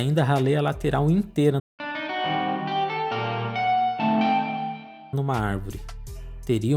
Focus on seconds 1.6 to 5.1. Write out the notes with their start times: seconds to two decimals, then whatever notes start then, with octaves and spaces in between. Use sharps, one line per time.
1.80 D4
1.95 D#4
2.09 F#4
2.24 D#3 G3 C4
2.67 G4
2.90 A4
3.11 A#2 G3 A#3 A#4
3.56 F#5
3.99 D#3 A3 C4 A5
4.21 G5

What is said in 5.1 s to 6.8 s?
numa árvore. Teria